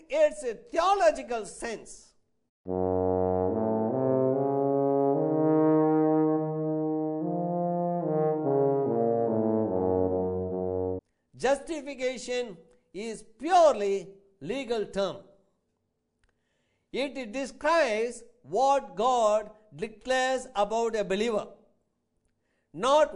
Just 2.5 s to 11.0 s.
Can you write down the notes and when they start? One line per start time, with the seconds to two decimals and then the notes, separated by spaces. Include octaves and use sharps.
2.68 F#2
3.51 A2
3.92 C3
4.33 C#3
5.15 D#3
6.39 D#3
7.22 F3
8.04 D#3
8.45 C#3
8.86 A#2
9.28 A2
9.69 F#2
10.10 F#2
10.51 F#2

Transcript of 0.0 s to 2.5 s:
its theological sense,